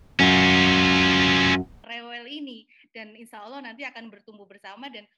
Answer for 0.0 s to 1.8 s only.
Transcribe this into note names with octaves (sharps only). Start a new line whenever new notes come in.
F#2 C#4 F4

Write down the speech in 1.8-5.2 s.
rewel ini dan insya Allah nanti akan bertumbuh bersama dan